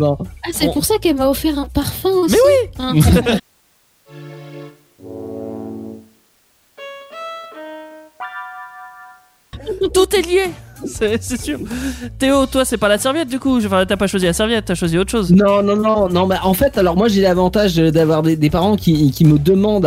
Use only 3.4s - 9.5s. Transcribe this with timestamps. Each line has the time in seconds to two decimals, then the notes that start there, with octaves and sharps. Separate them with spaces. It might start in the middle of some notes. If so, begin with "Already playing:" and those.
4.04 D3 F4 A4 C#5
5.01 F#2 A2
6.78 C#5
7.13 E5
7.54 D#4
8.20 F#5 B5 D6 F6 G6 A6